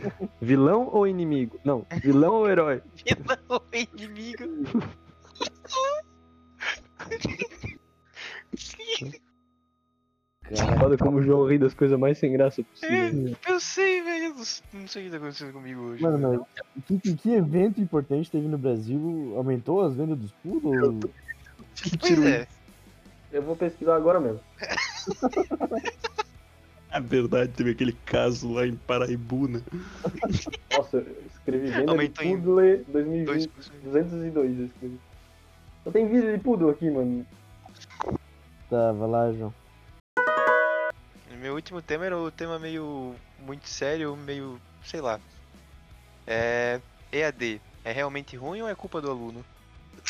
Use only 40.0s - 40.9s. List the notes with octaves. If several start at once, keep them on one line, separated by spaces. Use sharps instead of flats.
B4
D#5
C#5
B4